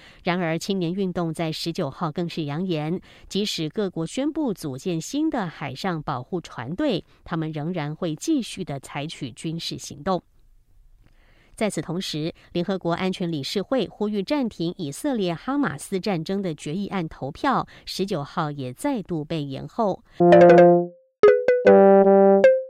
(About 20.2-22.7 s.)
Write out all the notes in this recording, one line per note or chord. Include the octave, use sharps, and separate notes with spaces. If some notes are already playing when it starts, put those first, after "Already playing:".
Already playing: F3
D5
C5
B4
C5
G#4
B4
B4
G3 B4
G3
C5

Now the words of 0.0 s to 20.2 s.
然而，青年运动在十九号更是扬言，即使各国宣布组建新的海上保护船队，他们仍然会继续的采取军事行动。在此同时，联合国安全理事会呼吁暂停以色列哈马斯战争的决议案投票，十九号也再度被延后。